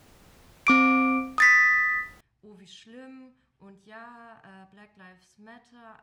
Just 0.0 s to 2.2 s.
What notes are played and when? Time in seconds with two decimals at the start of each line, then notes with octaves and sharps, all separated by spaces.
0.67 C4 D6 D7
1.38 D#6 A6 B6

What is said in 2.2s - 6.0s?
oh, wie schlimm und ja, äh, Black Lives Matter,